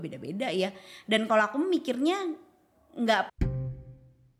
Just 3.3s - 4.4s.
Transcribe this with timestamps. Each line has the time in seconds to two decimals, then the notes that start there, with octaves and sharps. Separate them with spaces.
3.41 C3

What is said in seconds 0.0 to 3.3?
beda-beda ya. Dan kalau aku mikirnya nggak